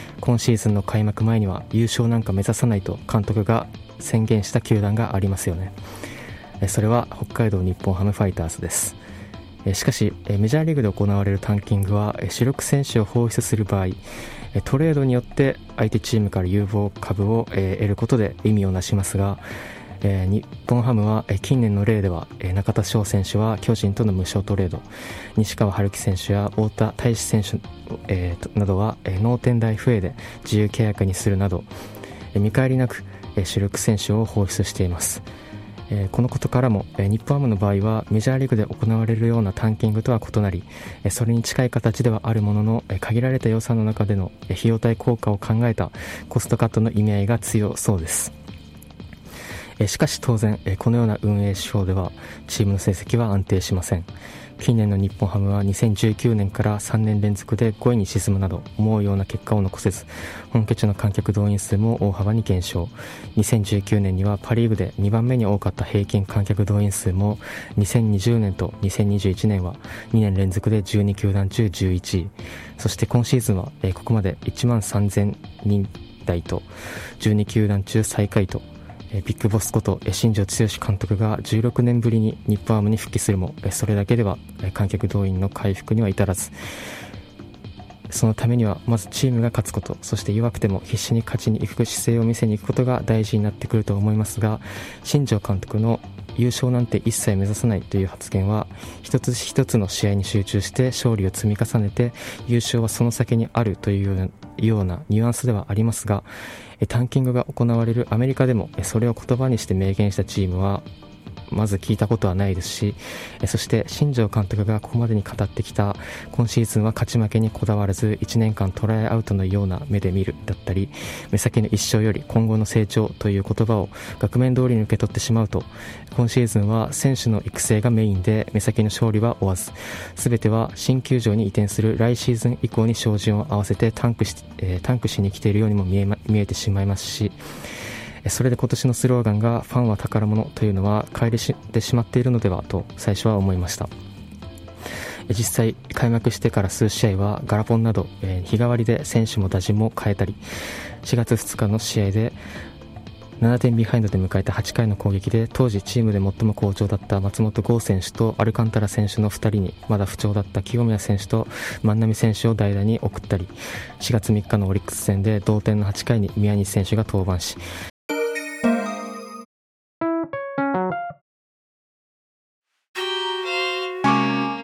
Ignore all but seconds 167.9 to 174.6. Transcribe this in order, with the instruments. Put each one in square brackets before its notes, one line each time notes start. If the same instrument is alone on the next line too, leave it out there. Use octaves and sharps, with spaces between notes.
[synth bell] D4 A#4 D#5 F#6 D7
A#6 C#7 D#7
G#3 A#3 A#4 C5 E5
D#6
[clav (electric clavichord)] E4
C#5
C#4
F#3
F5
[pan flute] F#4 [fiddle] G4 G5 [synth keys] A#5
[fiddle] C5 F5
[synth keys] C3 G#3 C#4 [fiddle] A#3 [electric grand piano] G#5 C#6 D6